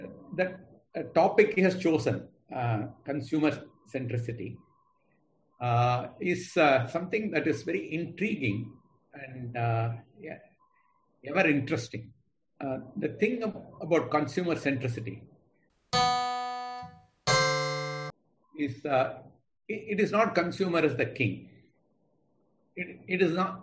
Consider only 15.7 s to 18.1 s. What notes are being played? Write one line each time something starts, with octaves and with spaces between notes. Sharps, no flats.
B3
D3 C5